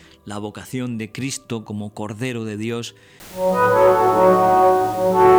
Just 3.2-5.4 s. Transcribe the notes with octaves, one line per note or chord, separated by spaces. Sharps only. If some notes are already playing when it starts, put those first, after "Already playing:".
F#3
A2 B4 D#5
F#3 A4 C#5
A2 F#4 A4
F#3 D#4 F#4
A2
F#3
A2
F#3
A2 F#4 A4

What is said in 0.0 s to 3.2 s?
la vocación de Cristo como Cordero de Dios